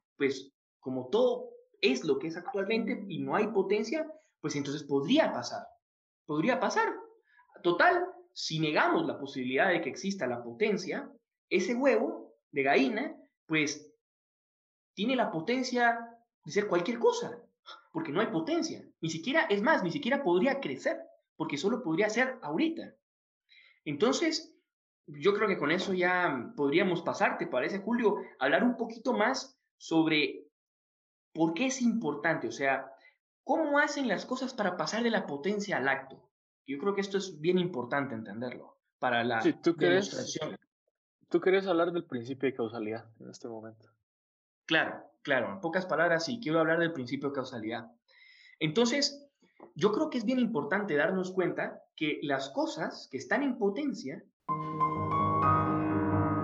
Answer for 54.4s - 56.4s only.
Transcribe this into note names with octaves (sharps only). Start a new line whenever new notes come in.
D#3 C6
D#3
C6
G#1
C#6
G#1
G#1 D#6
D#3
G2
G#1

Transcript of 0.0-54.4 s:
pues, como todo es lo que es actualmente y no hay potencia, pues entonces podría pasar. Podría pasar. Total, si negamos la posibilidad de que exista la potencia, ese huevo de gallina, pues, tiene la potencia de ser cualquier cosa, porque no hay potencia. Ni siquiera, es más, ni siquiera podría crecer, porque solo podría ser ahorita. Entonces, yo creo que con eso ya podríamos pasar, ¿te parece, Julio? Hablar un poquito más sobre por qué es importante, o sea, cómo hacen las cosas para pasar de la potencia al acto. Yo creo que esto es bien importante entenderlo para la sí, ¿tú demostración. Tú querías hablar del principio de causalidad en este momento. Claro, claro, en pocas palabras sí, quiero hablar del principio de causalidad. Entonces, yo creo que es bien importante darnos cuenta que las cosas que están en potencia